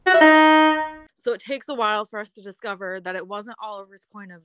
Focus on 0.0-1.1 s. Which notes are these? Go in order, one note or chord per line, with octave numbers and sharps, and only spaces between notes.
F#4
E5
D#4